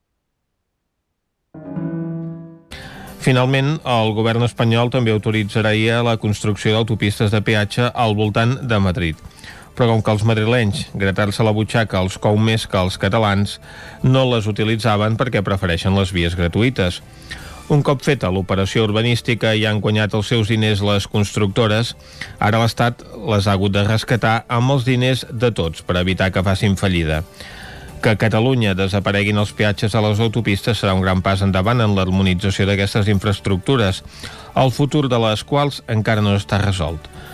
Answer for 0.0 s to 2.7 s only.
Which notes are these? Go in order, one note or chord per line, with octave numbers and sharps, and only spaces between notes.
D#3
F#2
E3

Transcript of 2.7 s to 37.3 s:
Finalment, el govern espanyol també autoritzaria la construcció d'autopistes de peatge al voltant de Madrid però com que els madrilenys, gratar-se la butxaca els cou més que els catalans, no les utilitzaven perquè prefereixen les vies gratuïtes. Un cop feta l'operació urbanística i han guanyat els seus diners les constructores, ara l'Estat les ha hagut de rescatar amb els diners de tots per evitar que facin fallida. Que a Catalunya desapareguin els peatges a les autopistes serà un gran pas endavant en l'harmonització d'aquestes infraestructures, el futur de les quals encara no està resolt